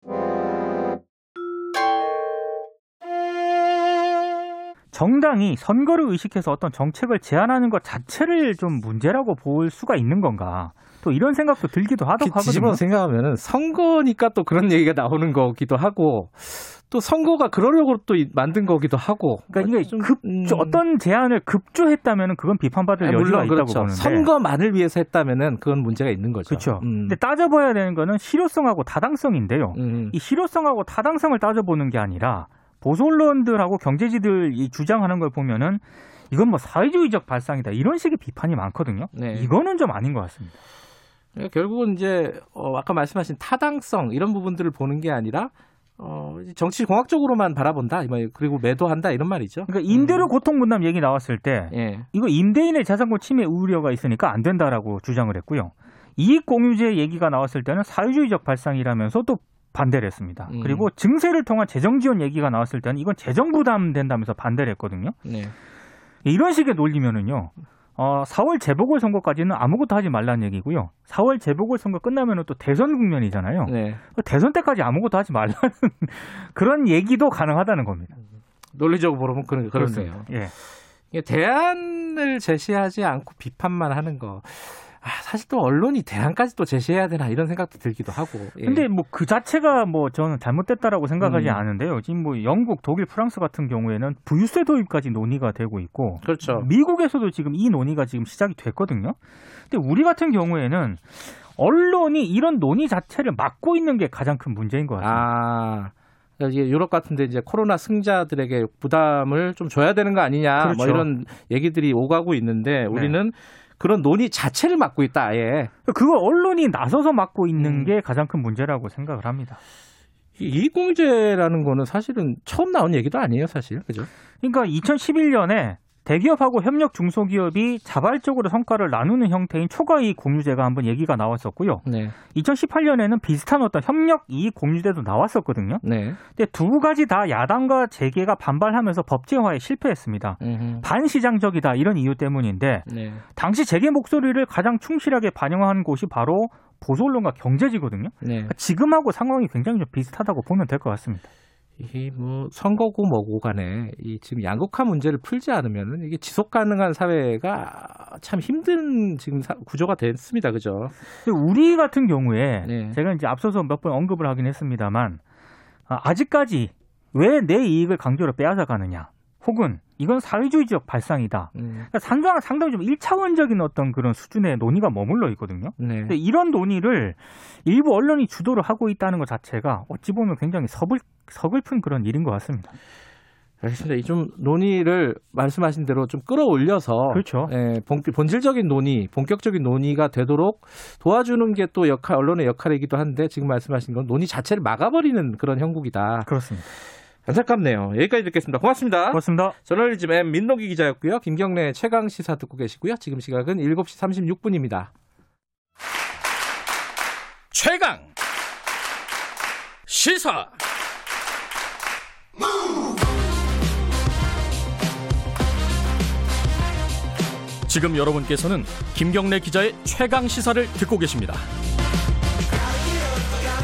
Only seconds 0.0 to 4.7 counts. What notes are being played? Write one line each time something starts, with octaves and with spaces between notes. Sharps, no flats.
F2 F3 G3 G#3 B3 C4
F4 E6
E4 A4 C#5 D5 G5 C6
A4 A#4 D#5
F4 F5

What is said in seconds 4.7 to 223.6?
정당이 선거를 의식해서 어떤 정책을 제안하는 것 자체를 좀 문제라고 볼 수가 있는 건가? 또 이런 생각도 들기도 하더 이렇게 뒤집어. 생각하면은 선거니까 또 그런 얘기가 나오는 거기도 하고 또 선거가 그러려고 또 이- 만든 거기도 하고 그러니까 이게 좀, 급 음, 어떤 제안을 급조했다면 그건 비판받을 아니, 여지가 있다고 그렇죠. 보는데. 선거만을 위해서 했다면은 그건 문제가 있는 거죠. 그렇죠. 음. 근데 따져봐야 되는 거는 실효성하고 타당성인데요. 음. 이 실효성하고 타당성을 따져보는 게 아니라 보수 언론들하고 경제지들이 주장하는 걸 보면은 이건 뭐 사회주의적 발상이다 이런 식의 비판이 많거든요. 네. 이거는 좀 아닌 것 같습니다. 그러니까 결국은 이제 어, 아까 말씀하신 타당성 이런 부분들을 보는 게 아니라 어, 정치 공학적으로만 바라본다. 그리고 매도한다 이런 말이죠. 그러니까 임대료 고통 분담 얘기 나왔을 때 예. 이거 임대인의 자산권 침해 우려가 있으니까 안 된다라고 주장을 했고요. 이익 공유제 얘기가 나왔을 때는 사회주의적 발상이라면서 또 반대를 했습니다. 음. 그리고 증세를 통한 재정 지원 얘기가 나왔을 때는 이건 재정 부담 된다면서 반대를 했거든요. 네. 이런 식의 논리면은요. 어, 4월 재보궐선거까지는 아무것도 하지 말라는 얘기고요. 4월 재보궐선거 끝나면은 또 대선 국면이잖아요. 네. 대선 때까지 아무것도 하지 말라는 그런 얘기도 가능하다는 겁니다. 논리적으로 보면 그런 그렇네요. 예. 대안을 제시하지 않고 비판만 하는 거. 아, 사실 또 언론이 대안까지 또 제시해야 되나 이런 생각도 들기도 하고. 예. 근데 뭐 그 자체가 뭐 저는 잘못됐다라고 생각하지 음. 않은데요. 지금 뭐 영국, 독일, 프랑스 같은 경우에는 부유세 도입까지 논의가 되고 있고 그렇죠. 미국에서도 지금 이 논의가 지금 시작이 됐거든요. 근데 우리 같은 경우에는 언론이 이런 논의 자체를 막고 있는 게 가장 큰 문제인 것 같아요. 아, 그러니까 유럽 같은데 이제 코로나 승자들에게 부담을 좀 줘야 되는 거 아니냐 뭐 그렇죠. 이런 얘기들이 오가고 있는데 우리는 그런 논의 자체를 막고 있다 아예 그거 언론이 나서서 막고 있는 음. 게 가장 큰 문제라고 생각을 합니다. 이 이익공제라는 거는 사실은 처음 나온 얘기도 아니에요 사실 그죠? 그러니까 2011년에 대기업하고 협력 중소기업이 자발적으로 성과를 나누는 형태인 초과이익 공유제가 한번 얘기가 나왔었고요. 네, 2018년에는 비슷한 어떤 협력 이익 공유제도 나왔었거든요. 네, 근데 두 가지 다 야당과 재계가 반발하면서 법제화에 실패했습니다. 음흠. 반시장적이다 이런 이유 때문인데 네. 당시 재계 목소리를 가장 충실하게 반영한 곳이 바로 보수 언론과 경제지거든요. 네. 그러니까 지금하고 상황이 굉장히 좀 비슷하다고 보면 될 것 같습니다. 이게 뭐 선거고 뭐고 간에 이 지금 양극화 문제를 풀지 않으면은 이게 지속 가능한 사회가 참 힘든 지금 사- 구조가 됐습니다. 그죠? 우리 같은 경우에 네. 제가 이제 앞서서 몇 번 언급을 하긴 했습니다만 아, 아직까지 왜 내 이익을 강제로 빼앗아 가느냐 혹은 이건 사회주의적 발상이다. 음, 그러니까 상당히, 상당히 좀 1차원적인 어떤 그런 수준의 논의가 머물러 있거든요. 네. 근데 이런 논의를 일부 언론이 주도를 하고 있다는 것 자체가 어찌 보면 굉장히 서글, 서글픈 그런 일인 것 같습니다. 알겠습니다. 이 좀 논의를 말씀하신 대로 좀 끌어올려서 그렇죠. 예, 본, 본질적인 논의, 본격적인 논의가 되도록 도와주는 게 또 역할 언론의 역할이기도 한데 지금 말씀하신 건 논의 자체를 막아버리는 그런 형국이다. 그렇습니다. 안타깝네요. 여기까지 듣겠습니다. 고맙습니다. 고맙습니다. 저널리즘 M 민노기 기자였고요. 김경래 최강 시사 듣고 계시고요. 지금 시각은 7시 36분입니다. 최강 시사 지금 여러분께서는 김경래 기자의 최강 시사를 듣고 계십니다.